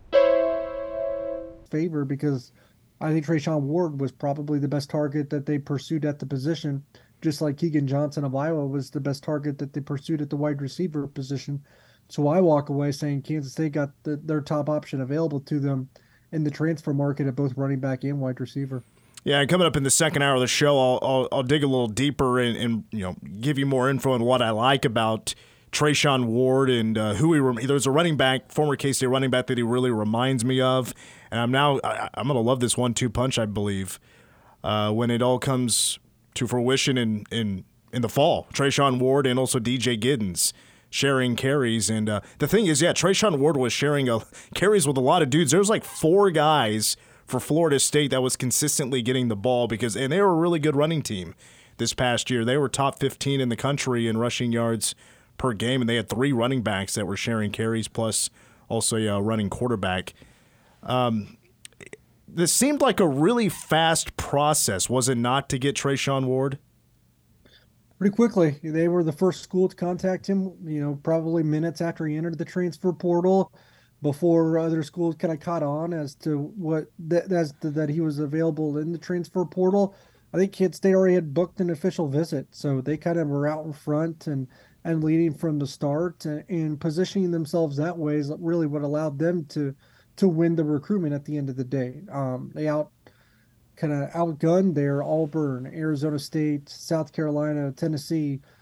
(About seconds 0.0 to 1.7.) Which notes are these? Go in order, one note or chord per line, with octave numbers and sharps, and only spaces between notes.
E4 C5 C#5 E5